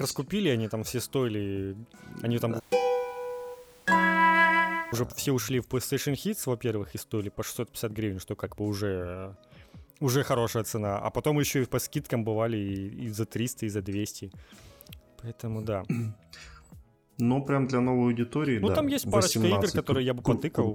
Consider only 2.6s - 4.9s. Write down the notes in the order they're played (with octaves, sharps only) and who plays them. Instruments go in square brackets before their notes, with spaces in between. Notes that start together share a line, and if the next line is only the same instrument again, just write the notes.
[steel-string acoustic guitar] B4 G5 G#5
[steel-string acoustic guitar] F#3 E5 F5 [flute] E4 [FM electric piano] B5 G#6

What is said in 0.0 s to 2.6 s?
их раскупили, они там все стоили... Они там да.